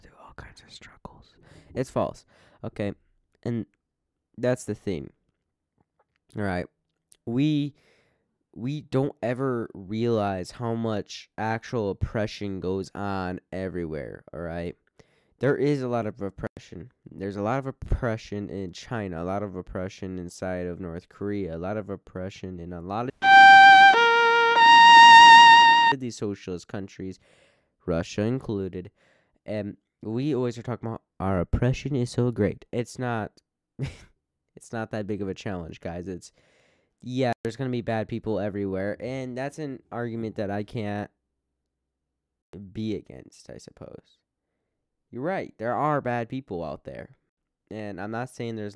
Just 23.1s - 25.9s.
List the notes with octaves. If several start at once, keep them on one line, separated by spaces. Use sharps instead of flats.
G5
A#4
A#5